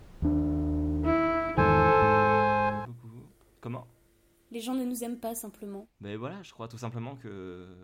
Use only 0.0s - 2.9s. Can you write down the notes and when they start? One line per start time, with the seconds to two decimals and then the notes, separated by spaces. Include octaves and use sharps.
0.22 D#2 D4
1.05 E4
1.58 E2 G#2 D#3 A4 C5 G#5
2.02 G#2